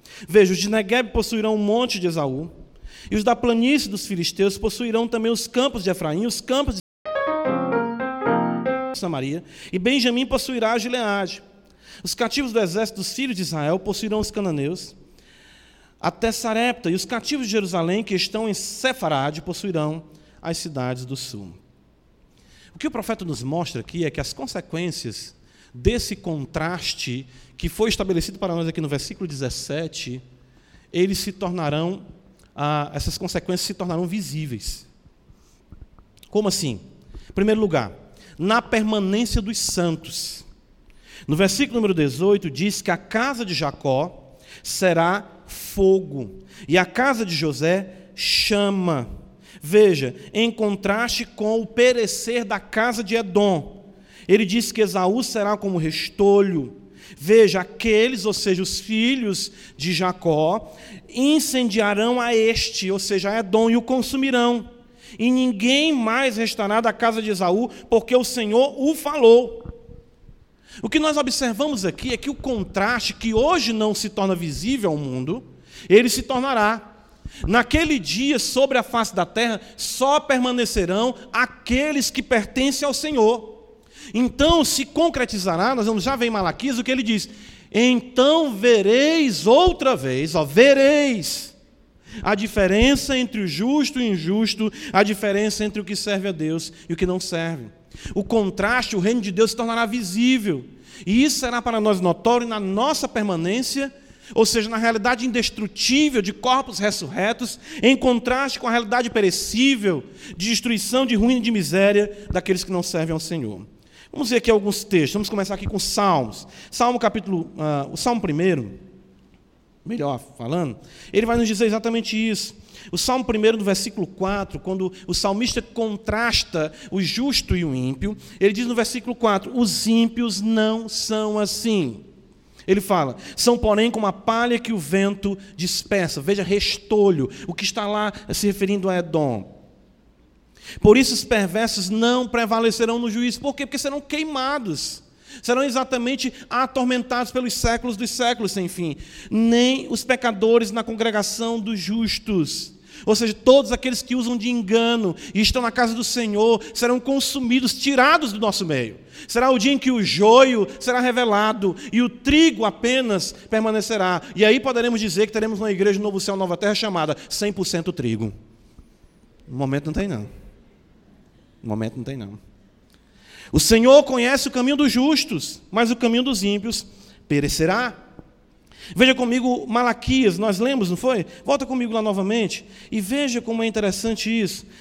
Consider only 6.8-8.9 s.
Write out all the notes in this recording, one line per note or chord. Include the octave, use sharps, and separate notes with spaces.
D#5
C#5
D#4 D#5
C3 F3 G#3 C4 C#4 C5
A#3 A#4
C4 C5
G#4
C3 F3 A#3 C4 D#4 A#4
C4 C5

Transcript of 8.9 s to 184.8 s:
Samaria, e Benjamim possuirá a Gileade. Os cativos do exército dos filhos de Israel possuirão os cananeus, até Sarepta, e os cativos de Jerusalém, que estão em Sefarade, possuirão as cidades do sul. O que o profeta nos mostra aqui é que as consequências desse contraste que foi estabelecido para nós aqui no versículo 17, eles se tornarão, ah, essas consequências se tornarão visíveis. Como assim? Em primeiro lugar, na permanência dos santos. No versículo número 18 diz que a casa de Jacó será fogo e a casa de José chama. Veja, em contraste com o perecer da casa de Edom. Ele diz que Esaú será como restolho. Veja, aqueles, ou seja, os filhos de Jacó, incendiarão a este, ou seja, a Edom, e o consumirão e ninguém mais restará da casa de Esaú, porque o Senhor o falou. O que nós observamos aqui é que o contraste, que hoje não se torna visível ao mundo, ele se tornará. Naquele dia, sobre a face da terra, só permanecerão aqueles que pertencem ao Senhor. Então se concretizará, nós vamos já ver em Malaquias o que ele diz: Então vereis outra vez, ó, vereis a diferença entre o justo e o injusto, a diferença entre o que serve a Deus e o que não serve. O contraste, o reino de Deus se tornará visível. E isso será para nós notório na nossa permanência, ou seja, na realidade indestrutível de corpos ressurretos, em contraste com a realidade perecível de destruição, de ruína e de miséria daqueles que não servem ao Senhor. Vamos ver aqui alguns textos. Vamos começar aqui com Salmos. Salmo capítulo, uh, o Salmo primeiro melhor falando, ele vai nos dizer exatamente isso. O Salmo 1, no versículo 4, quando o salmista contrasta o justo e o ímpio, ele diz no versículo 4: Os ímpios não são assim. Ele fala: são, porém, como a palha que o vento dispersa. Veja, restolho, o que está lá se referindo a Edom. Por isso os perversos não prevalecerão no juízo. Por quê? Porque serão queimados serão exatamente atormentados pelos séculos dos séculos sem fim, nem os pecadores na congregação dos justos. Ou seja, todos aqueles que usam de engano e estão na casa do Senhor serão consumidos, tirados do nosso meio. Será o dia em que o joio será revelado e o trigo apenas permanecerá. E aí poderemos dizer que teremos uma igreja Novo Céu, Nova Terra chamada 100% trigo. No momento não tem não. No momento não tem não. O Senhor conhece o caminho dos justos, mas o caminho dos ímpios perecerá. Veja comigo Malaquias, nós lemos, não foi? Volta comigo lá novamente e veja como é interessante isso.